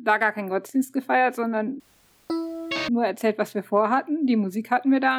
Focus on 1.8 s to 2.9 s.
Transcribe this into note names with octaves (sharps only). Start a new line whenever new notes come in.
E4 E5
D#4 C#5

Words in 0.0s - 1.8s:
da gar keinen Gottesdienst gefeiert, sondern